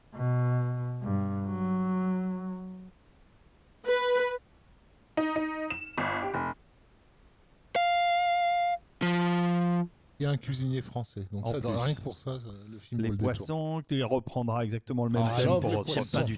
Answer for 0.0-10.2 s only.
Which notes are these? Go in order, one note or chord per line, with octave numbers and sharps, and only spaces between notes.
B2
G2
F#3
B4
D#4
D#4
E7
G1
G4
F1
F5
F3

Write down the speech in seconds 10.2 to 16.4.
y a un cuisinier français. Donc En ça, plus. rien que pour ça, le film les le poissons, tu reprendras exactement le même Ah, thème pour pas du